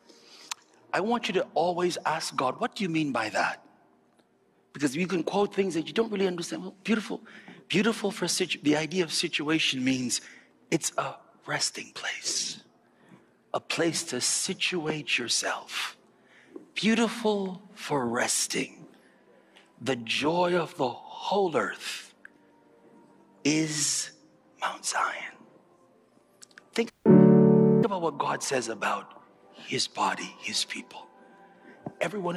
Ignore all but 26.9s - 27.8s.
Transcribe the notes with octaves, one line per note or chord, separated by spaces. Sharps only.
D3 F#3 A3